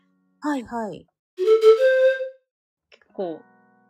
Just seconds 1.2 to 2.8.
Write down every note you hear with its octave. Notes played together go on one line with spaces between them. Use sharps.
F#4
A4
A4
C5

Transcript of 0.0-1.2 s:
はいはい。